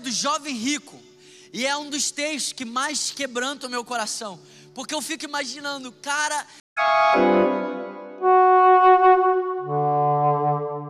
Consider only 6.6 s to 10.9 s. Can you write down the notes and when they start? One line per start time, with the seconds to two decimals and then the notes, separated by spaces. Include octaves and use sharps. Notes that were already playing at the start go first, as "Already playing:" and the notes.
6.77 E5 F5 G#5 C#6 D#6
7.14 G3 C4 D4 F4 B4
8.21 F#4
9.61 D3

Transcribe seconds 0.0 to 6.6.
do jovem rico, e é um dos textos que mais quebranta o meu coração, porque eu fico imaginando, cara,